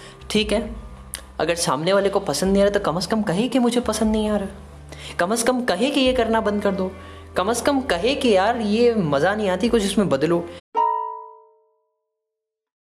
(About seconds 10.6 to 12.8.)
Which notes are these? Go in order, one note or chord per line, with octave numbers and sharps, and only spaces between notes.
A4 D#5 A#5 B5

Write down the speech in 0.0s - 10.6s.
ठीक है? अगर सामने वाले को पसंद नहीं आ रहा तो कम अज़ कम कहे कि मुझे पसंद नहीं आ रहा। कम अज़ कम कहे कि ये करना बंद कर दो। कम अज़ कम कहे कि यार, ये मज़ा नहीं आती कुछ इसमें बदलो।